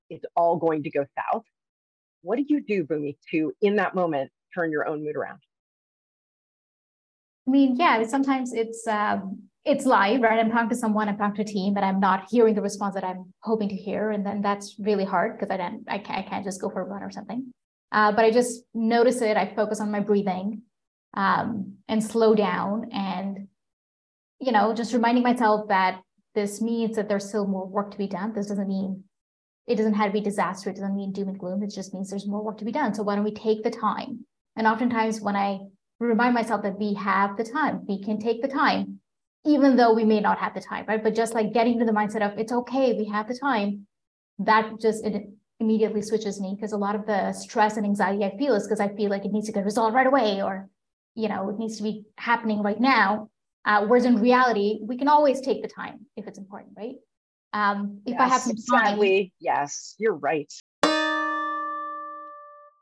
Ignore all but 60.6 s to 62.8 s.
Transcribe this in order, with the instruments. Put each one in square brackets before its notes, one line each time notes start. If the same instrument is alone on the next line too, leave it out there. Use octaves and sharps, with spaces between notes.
[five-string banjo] D#4 [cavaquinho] D5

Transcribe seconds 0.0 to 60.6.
it's all going to go south. What do you do, Bhumi, to in that moment turn your own mood around? I mean, yeah, sometimes it's um, it's live, right? I'm talking to someone, I'm talking to a team, but I'm not hearing the response that I'm hoping to hear, and then that's really hard because I don't, I can't, I can't just go for a run or something. Uh, but I just notice it. I focus on my breathing um, and slow down, and you know, just reminding myself that this means that there's still more work to be done. This doesn't mean it doesn't have to be disaster. It doesn't mean doom and gloom. It just means there's more work to be done. So why don't we take the time? And oftentimes, when I remind myself that we have the time, we can take the time, even though we may not have the time, right? But just like getting to the mindset of it's okay, we have the time, that just it immediately switches me because a lot of the stress and anxiety I feel is because I feel like it needs to get resolved right away or, you know, it needs to be happening right now. Uh, whereas in reality, we can always take the time if it's important, right? Um, if yes, I have some time, sadly, yes, you're right.